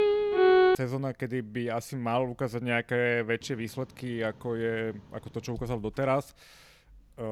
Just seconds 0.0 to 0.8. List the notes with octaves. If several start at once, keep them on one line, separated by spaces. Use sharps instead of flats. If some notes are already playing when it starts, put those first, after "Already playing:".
Already playing: G#4
F#4